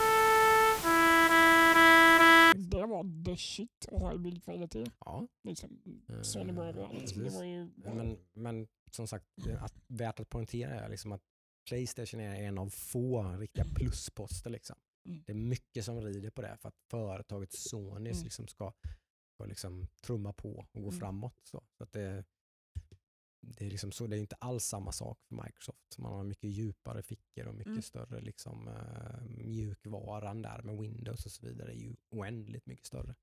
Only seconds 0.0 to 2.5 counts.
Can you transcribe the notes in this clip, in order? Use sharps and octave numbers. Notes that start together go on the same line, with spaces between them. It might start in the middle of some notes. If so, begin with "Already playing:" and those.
Already playing: A4
E4
E4
E4
E4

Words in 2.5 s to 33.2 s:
Liksom. det var the shit att ha i bildkvalitet. Ja, Liksom, Eh, Sony bra. Liksom. Det var ju... men, men som sagt, det att, värt att poängtera är liksom att Playstation är en av få riktiga plusposter. Liksom. Mm. Det är mycket som rider på det för att företaget Sony Mm. liksom ska, ska liksom trumma på och gå Mm. framåt. Så, så att det, det, är liksom så, det är inte alls samma sak för Microsoft. Man har mycket djupare fickor och mycket Mm. större liksom, uh, mjukvaran där med Windows och så vidare är ju oändligt mycket större